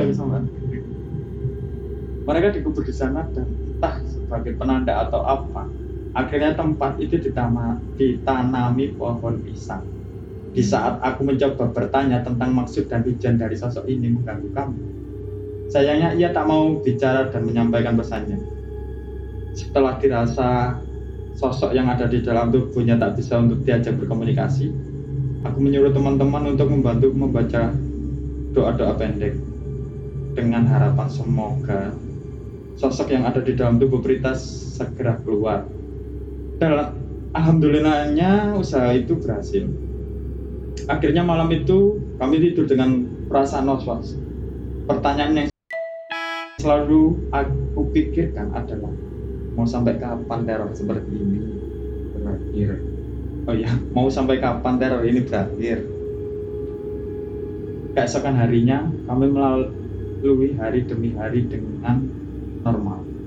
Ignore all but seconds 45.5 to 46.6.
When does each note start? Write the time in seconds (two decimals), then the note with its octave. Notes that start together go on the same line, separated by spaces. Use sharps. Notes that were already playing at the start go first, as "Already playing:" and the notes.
45.70 E5 B6
46.12 E4 G#5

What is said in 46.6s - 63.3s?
selalu aku pikirkan adalah mau sampai kapan teror seperti ini berakhir? Oh iya, mau sampai kapan teror ini berakhir? Keesokan harinya kami melalui hari demi hari dengan normal.